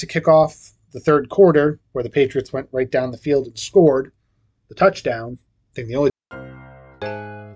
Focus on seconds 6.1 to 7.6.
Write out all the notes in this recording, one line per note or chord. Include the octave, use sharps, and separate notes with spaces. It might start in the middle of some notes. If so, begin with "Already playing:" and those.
C2 C5 F6
G#2 G#4 C5 E5 G#5 A5 F#6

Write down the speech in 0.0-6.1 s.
to kick off the third quarter, where the Patriots went right down the field and scored the touchdown, I think the only